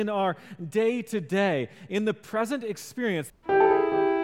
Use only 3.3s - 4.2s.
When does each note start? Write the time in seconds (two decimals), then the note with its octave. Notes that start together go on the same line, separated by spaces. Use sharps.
3.49 E4 G4
3.60 A4
3.70 G#4
3.92 G4